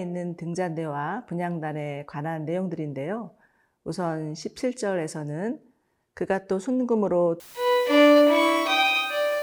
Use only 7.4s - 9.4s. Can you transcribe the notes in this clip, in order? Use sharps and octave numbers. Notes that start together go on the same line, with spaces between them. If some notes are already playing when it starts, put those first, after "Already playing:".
B4
D4 D5
E4 C#6
G5 D#6
D5